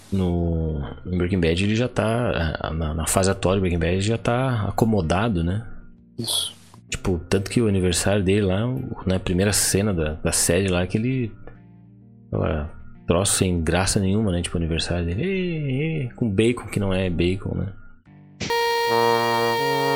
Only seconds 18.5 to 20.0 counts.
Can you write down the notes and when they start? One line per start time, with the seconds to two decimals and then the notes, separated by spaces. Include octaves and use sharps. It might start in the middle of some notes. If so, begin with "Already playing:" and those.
Already playing: A#4
18.90 A#2
19.60 C#3